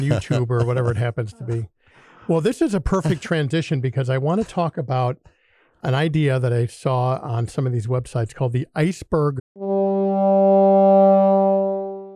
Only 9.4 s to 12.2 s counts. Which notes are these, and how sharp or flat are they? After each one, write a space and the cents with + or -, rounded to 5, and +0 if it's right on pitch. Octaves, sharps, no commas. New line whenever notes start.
G3 -10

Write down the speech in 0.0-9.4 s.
YouTube or whatever it happens to be. Well, this is a perfect transition because I want to talk about an idea that I saw on some of these websites called the iceberg